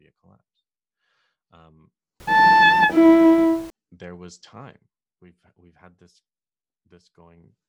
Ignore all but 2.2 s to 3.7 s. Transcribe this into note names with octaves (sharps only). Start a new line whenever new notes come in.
A5
E4